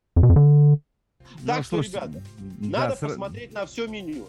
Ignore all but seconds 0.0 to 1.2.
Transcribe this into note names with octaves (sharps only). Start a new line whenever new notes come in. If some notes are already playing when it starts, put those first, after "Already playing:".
F2
B2
F2
D3